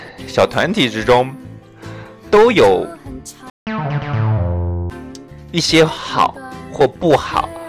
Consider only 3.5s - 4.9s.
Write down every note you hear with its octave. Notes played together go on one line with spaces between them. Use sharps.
A3
D#3
C#3
D3
D3
A2
F2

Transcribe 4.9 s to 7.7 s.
一些好或不好，